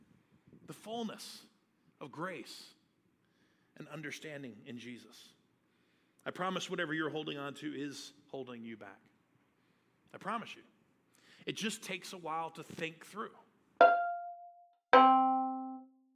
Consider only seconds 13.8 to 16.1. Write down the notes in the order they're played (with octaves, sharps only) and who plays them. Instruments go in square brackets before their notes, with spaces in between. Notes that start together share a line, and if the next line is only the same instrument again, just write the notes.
[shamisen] F5
C4